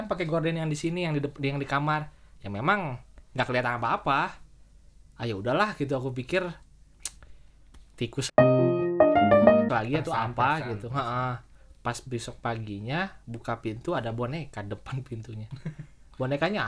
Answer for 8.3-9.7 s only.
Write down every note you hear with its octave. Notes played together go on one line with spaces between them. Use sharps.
C3 D#5
F3
F3
D4 D#5
F5
G#2
D5
A#3
D#5